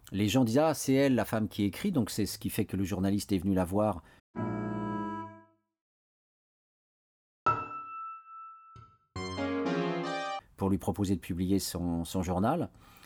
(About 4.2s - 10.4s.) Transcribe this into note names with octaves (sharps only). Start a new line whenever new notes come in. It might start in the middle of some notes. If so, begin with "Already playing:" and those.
A#1 G#2 E4
E6
F#2 C6
G#3 A#3 C#4
E3 F3 C4 C#4 F4 G#4
D5 D#5 G5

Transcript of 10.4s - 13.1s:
pour lui proposer de publier son, son journal.